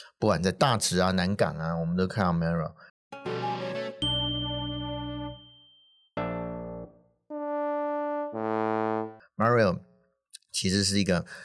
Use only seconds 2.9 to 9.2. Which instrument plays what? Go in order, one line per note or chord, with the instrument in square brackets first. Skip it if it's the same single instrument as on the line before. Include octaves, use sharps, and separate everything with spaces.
[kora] C#4
[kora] B2 [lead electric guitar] F3 G3 [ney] A4
[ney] G#5
C#5
[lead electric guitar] A3
[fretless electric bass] B1 [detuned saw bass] D4 [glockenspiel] G7
[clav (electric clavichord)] A#1 D4 E5
[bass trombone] D4
A2